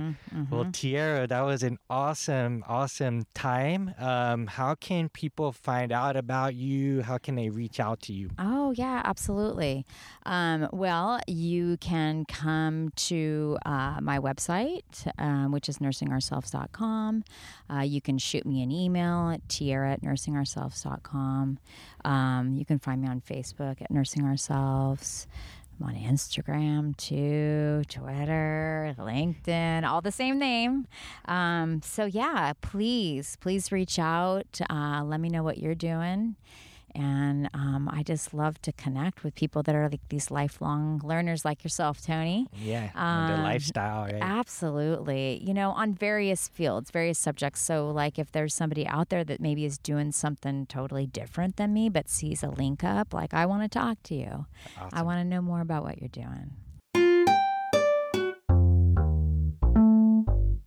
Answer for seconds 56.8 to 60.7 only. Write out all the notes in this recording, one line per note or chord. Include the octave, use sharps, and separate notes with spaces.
F4
G5
D5
F#4
F2
D#2
A#1
A3
G1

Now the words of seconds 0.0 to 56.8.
Mm-hmm, Well, Tierra, that was an awesome, awesome time. Um, how can people find out about you? How can they reach out to you? Oh, yeah, absolutely. Um, well, you can come to uh, my website, um, which is nursingourselves.com. Uh, you can shoot me an email at tierra at nursingourselves.com. Um, you can find me on Facebook at Nursing Ourselves. I'm on Instagram too, Twitter, LinkedIn, all the same name. Um, so, yeah, please, please reach out. Uh, let me know what you're doing. And um, I just love to connect with people that are like these lifelong learners like yourself, Tony. Yeah, and the Um, lifestyle, right? Absolutely. You know, on various fields, various subjects. So, like, if there's somebody out there that maybe is doing something totally different than me, but sees a link up, like, I want to talk to you. I want to know more about what you're doing.